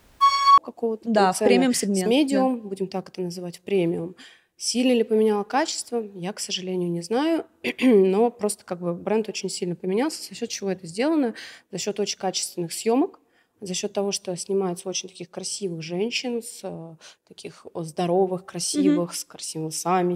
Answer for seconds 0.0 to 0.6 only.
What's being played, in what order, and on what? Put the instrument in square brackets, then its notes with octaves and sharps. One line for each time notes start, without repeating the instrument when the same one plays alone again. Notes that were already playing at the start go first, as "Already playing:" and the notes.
[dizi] C#6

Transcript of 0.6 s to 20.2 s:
какого-то да, в премиум сегмент, с medium, да. будем так это называть, в премиум. Сильно ли поменяло качество? Я, к сожалению, не знаю, но просто как бы бренд очень сильно поменялся. За счет чего это сделано? За счет очень качественных съемок, за счет того, что снимаются очень таких красивых женщин, с э, таких здоровых, красивых, mm-hmm. с красивыми сами,